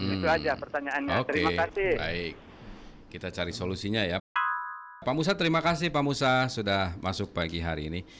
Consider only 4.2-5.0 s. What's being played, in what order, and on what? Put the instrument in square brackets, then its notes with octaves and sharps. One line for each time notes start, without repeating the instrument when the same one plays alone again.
[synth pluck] B5 C6 D#6 E6 F#6 G#6